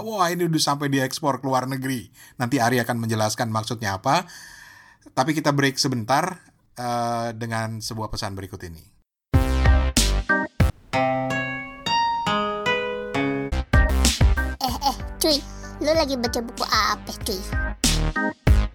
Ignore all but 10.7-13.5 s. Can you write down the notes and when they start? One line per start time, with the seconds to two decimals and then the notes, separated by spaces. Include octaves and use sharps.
10.93 C3
11.30 C#5
11.86 A#5
12.26 G#3
12.66 B4
13.14 C#3